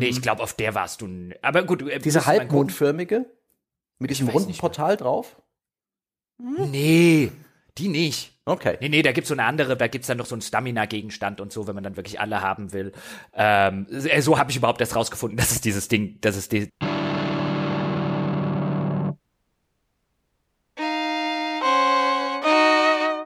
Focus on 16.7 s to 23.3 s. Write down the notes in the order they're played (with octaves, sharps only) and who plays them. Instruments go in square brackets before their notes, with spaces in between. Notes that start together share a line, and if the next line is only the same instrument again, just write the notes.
[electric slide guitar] D3 F#3 G3 D4 E4
[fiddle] D#4 F5
[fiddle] C#4 F#5 [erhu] C5
[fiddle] D#4 F#4 [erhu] D#5